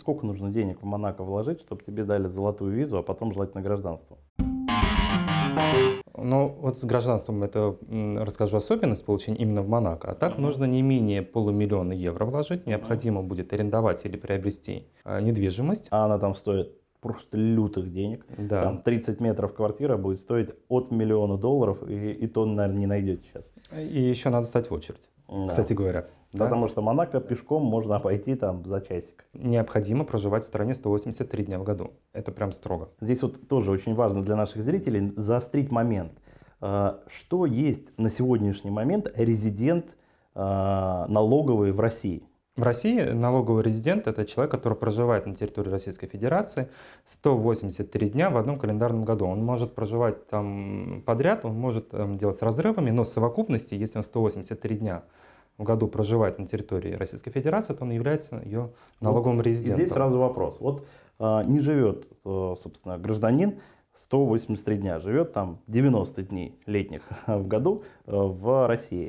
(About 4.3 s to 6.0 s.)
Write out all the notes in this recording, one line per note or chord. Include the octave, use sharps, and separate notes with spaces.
C4
G#2 A#3
G2 G#3
F2 G#3
G2
F3
G2 D#3
C#3
F2 D#3
G2 C3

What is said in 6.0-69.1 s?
Ну, вот с гражданством это расскажу особенность получения именно в Монако. А так угу. нужно не менее полумиллиона евро вложить. Необходимо угу. будет арендовать или приобрести э, недвижимость. А она там стоит просто лютых денег. Да. Там 30 метров квартира будет стоить от миллиона долларов, и, и то, наверное, не найдете сейчас. И еще надо стать в очередь, да. кстати говоря. Да? Потому что Монако пешком можно обойти там за часик. Необходимо проживать в стране 183 дня в году. Это прям строго. Здесь вот тоже очень важно для наших зрителей заострить момент. А, что есть на сегодняшний момент резидент а, налоговый в России? В России налоговый резидент– это человек, который проживает на территории Российской Федерации 183 дня в одном календарном году. Он может проживать там подряд, он может там, делать с разрывами, но в совокупности, если он 183 дня в году проживает на территории Российской Федерации, то он является ее налоговым резидентом. Здесь сразу вопрос. Вот а, не живет, а, собственно, гражданин 183 дня, живет там 90 дней летних в году э, в России.